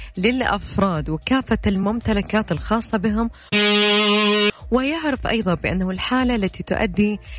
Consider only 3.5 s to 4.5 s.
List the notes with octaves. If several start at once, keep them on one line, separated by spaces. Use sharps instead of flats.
G#3